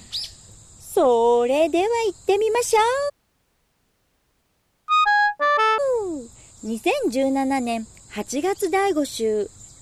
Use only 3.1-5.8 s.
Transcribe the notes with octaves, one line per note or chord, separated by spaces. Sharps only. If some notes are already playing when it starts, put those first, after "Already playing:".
D#6
G#5
D5
A4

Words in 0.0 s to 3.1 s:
それでは行ってみましょ